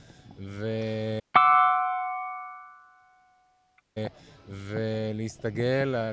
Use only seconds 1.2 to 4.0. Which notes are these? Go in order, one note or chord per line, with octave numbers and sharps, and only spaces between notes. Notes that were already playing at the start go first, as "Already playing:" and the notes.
F#5 C6 D6 E6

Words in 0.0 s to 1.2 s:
ו,